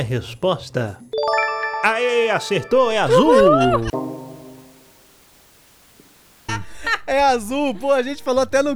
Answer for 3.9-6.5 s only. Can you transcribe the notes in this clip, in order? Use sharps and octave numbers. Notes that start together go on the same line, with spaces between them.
C3 D#3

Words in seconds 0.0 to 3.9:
resposta? Aê, acertou, é azul!